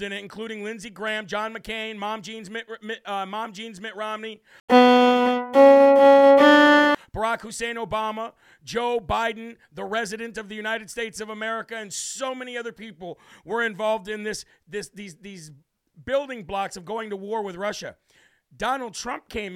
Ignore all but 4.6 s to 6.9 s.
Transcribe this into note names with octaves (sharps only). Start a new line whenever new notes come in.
B3
C#4
C#4
D4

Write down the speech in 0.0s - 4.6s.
in it, including Lindsey Graham, John McCain, Mom Jean's Mitt, uh, Mom Jean's Mitt Romney,